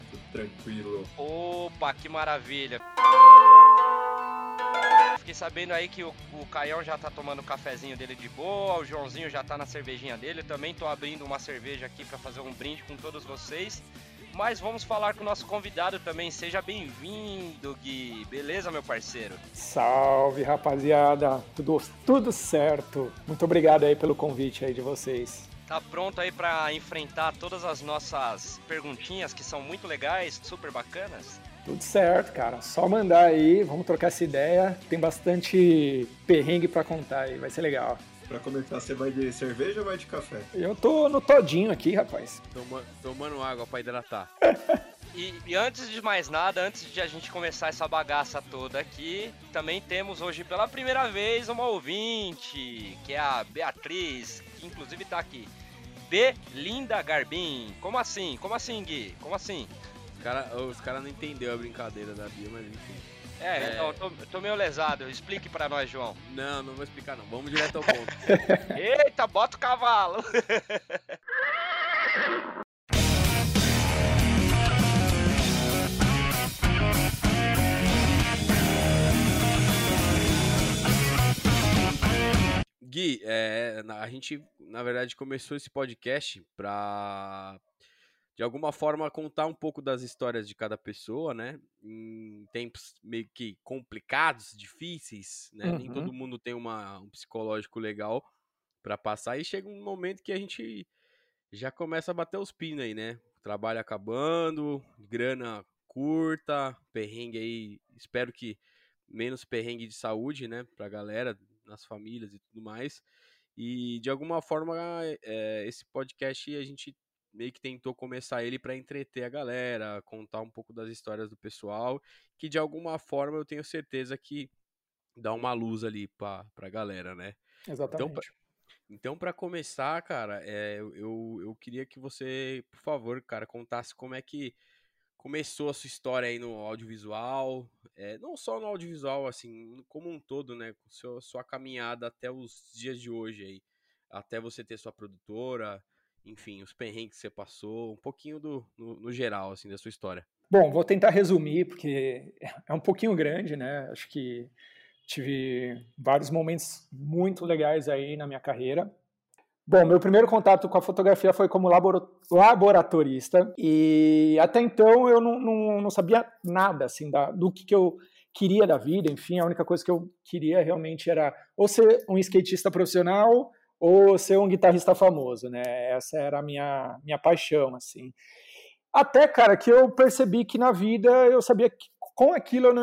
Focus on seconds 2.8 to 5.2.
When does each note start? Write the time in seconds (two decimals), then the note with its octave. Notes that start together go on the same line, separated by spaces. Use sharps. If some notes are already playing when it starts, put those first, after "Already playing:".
Already playing: F4
2.97 B3 C6
3.04 D6
3.12 C5 C6
3.37 A4
3.77 B3
4.18 A4
4.59 B3
4.74 F5
4.82 G#5
4.91 A5
4.98 D4 B4 B5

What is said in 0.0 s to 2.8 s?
Tudo tranquilo. Opa, que maravilha.